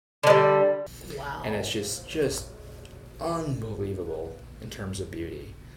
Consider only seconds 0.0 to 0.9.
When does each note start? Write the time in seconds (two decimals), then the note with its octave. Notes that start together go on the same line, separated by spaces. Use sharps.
0.23 D3
0.27 G#3
0.30 G3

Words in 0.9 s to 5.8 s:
Wow. And it's just just unbelievable in terms of beauty.